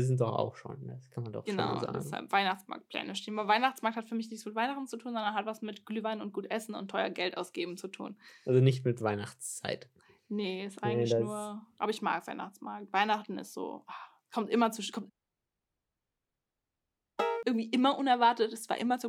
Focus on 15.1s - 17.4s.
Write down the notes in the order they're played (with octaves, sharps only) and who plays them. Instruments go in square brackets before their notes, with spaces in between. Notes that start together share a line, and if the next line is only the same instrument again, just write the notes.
[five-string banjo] G#4 E5 [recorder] A#4 [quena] A#5